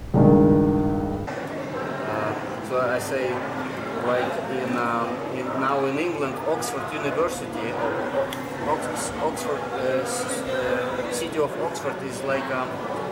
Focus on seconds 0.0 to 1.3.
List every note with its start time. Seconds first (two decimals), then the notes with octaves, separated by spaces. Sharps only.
0.14 C#2 G2 D#3